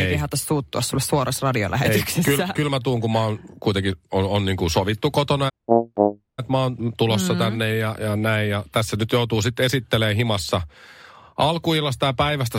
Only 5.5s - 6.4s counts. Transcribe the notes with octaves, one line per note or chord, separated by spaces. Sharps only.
A#2
G#2